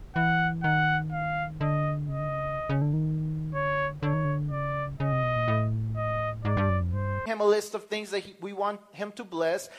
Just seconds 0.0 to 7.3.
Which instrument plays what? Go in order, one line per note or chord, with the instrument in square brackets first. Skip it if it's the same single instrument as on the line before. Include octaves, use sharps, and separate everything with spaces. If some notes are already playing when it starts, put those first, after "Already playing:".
[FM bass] E3 [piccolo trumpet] F#5
[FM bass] D#3 [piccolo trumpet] F#5
[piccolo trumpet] F5
[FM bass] D3 [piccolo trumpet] D#5
[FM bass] C#3 [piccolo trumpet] D#5
[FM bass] D3
C#3
C#3
D3
D#3
[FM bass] D3 [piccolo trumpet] C#5
[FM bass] D3 [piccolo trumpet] C#5
[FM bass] D#3
D3
[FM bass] C#3 [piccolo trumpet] D5
[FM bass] C#3 [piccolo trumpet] D#5
[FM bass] C3
B2
A#2
A2
[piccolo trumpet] D#5
[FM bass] G#2 [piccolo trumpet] D5
[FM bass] G2
F#2
F2
[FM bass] G2 [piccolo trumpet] C5